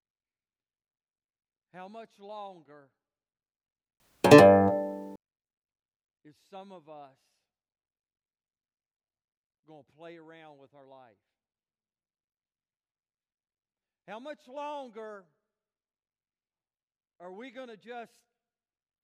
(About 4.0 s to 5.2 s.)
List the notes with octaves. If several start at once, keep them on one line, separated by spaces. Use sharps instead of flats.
F#2
D3
G2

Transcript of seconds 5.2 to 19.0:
is some of us going to play around with our life? How much longer are we going to just